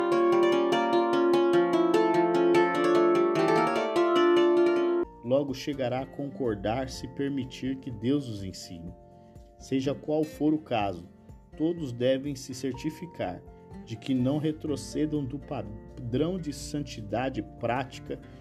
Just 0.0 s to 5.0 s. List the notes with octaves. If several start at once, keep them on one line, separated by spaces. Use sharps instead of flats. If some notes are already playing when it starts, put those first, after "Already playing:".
Already playing: G3 C#4 F4
A#3 C#5
G3
D5
C#4
A#3 D5
F4
C#4
C#4
F3
E4
A3 A4
F3
C#4
F3 A4
D4
C#5
A3
G3
E3 G4
A4
A#3 A#4
C#5
A3 D5
F4 E5
D4 D5
A3 D5
F4
A#4
C#4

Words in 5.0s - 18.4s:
logo chegará a concordar se permitir que Deus os ensine. Seja qual for o caso, todos devem se certificar de que não retrocedam do padrão de santidade prática